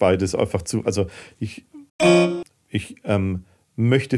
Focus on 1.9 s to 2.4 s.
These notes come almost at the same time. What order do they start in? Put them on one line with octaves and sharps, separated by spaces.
D#4 F3 C#4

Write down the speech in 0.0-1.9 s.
beides einfach zu, also ich,